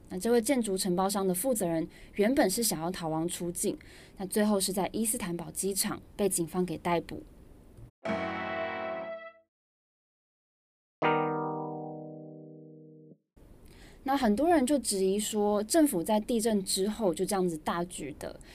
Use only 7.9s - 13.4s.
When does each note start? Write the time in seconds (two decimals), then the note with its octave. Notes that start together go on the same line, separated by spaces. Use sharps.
8.05 A1 F#2 C4 E4 F#4 E5
11.02 D#3 G3 B3 G4 A#4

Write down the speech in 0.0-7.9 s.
那这位建筑承包商的负责人原本是想要逃亡出境，那最后是在伊斯坦堡机场被警方给逮捕。